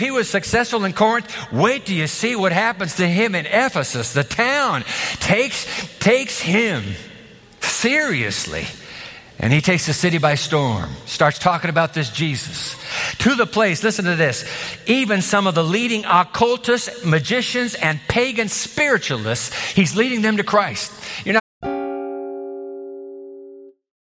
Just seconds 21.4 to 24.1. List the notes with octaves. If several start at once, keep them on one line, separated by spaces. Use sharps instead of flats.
C#4 G4 F5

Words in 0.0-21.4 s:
he was successful in Corinth, wait till you see what happens to him in Ephesus. The town takes, takes him seriously. And he takes the city by storm, starts talking about this Jesus. To the place, listen to this, even some of the leading occultists, magicians, and pagan spiritualists, he's leading them to Christ. You're not